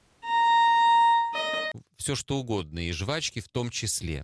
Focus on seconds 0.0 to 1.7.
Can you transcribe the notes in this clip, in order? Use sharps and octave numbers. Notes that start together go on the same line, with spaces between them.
A#5
D#5